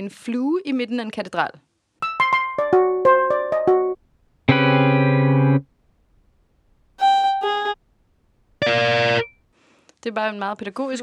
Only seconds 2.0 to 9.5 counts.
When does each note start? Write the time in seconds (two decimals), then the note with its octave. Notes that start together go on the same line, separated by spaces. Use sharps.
2.02 E6
2.20 C6
2.33 C6
2.59 D5
2.73 F#4
3.05 C5
3.30 D5
3.52 D#5
3.68 F#4
4.49 C#3 C4 C#4 G4 B4
7.00 G5
7.43 G#4
8.62 A#4 D5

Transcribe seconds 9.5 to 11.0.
Det er bare en meget pædagogisk